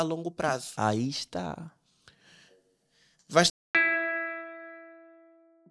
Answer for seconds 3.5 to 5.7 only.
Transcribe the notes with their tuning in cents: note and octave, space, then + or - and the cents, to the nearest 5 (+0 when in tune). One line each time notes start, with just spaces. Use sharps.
E4 +5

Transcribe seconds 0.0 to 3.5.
longo prazo. Aí está. Vais